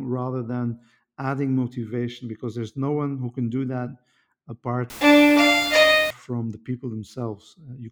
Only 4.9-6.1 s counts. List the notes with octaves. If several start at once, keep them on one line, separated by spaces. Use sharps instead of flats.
D4
F5
D#5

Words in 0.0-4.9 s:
rather than adding motivation because there's no one who can do that apart